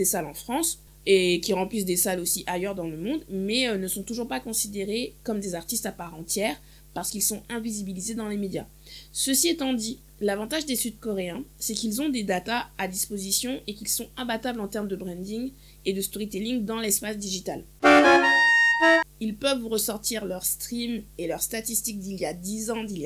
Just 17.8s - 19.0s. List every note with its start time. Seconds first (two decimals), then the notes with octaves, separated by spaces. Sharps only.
17.84 D4 F#4 A4 F5 G5
18.04 C#4 F4 G#5
18.23 A#5
18.81 E4 A#5